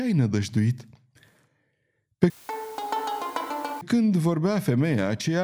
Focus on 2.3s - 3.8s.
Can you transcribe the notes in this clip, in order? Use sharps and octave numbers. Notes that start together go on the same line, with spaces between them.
A4
G#4
A4
G#4
F4
E4
D4
D4